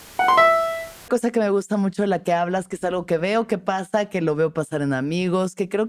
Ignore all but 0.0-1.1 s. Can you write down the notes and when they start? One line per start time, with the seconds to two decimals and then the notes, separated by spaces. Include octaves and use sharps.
0.19 F#5
0.28 C6
0.37 E5